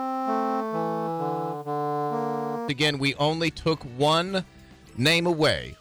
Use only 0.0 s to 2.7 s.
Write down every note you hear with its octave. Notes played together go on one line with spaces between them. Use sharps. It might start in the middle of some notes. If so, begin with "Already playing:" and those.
Already playing: C4
A3
E3
D3
D3
A#3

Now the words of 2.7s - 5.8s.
Again, we only took one name away.